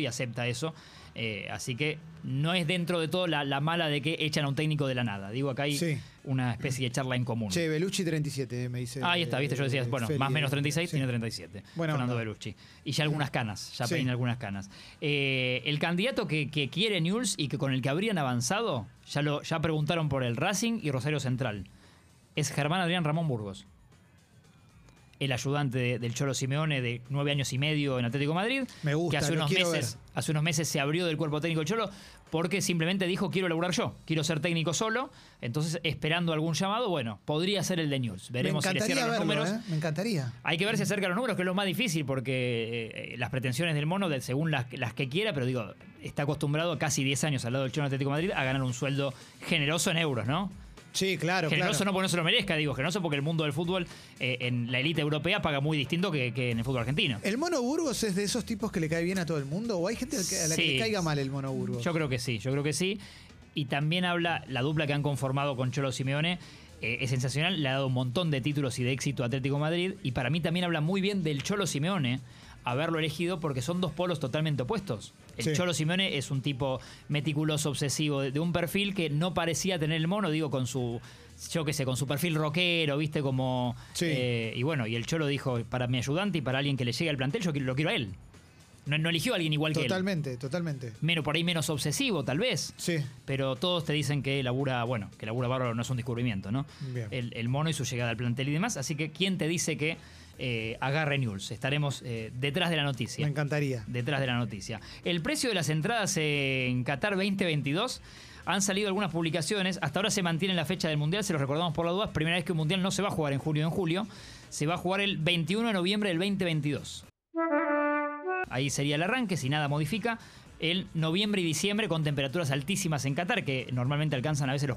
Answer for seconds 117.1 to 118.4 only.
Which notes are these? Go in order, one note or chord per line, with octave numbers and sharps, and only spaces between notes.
E4
D4
E4
D4
F#4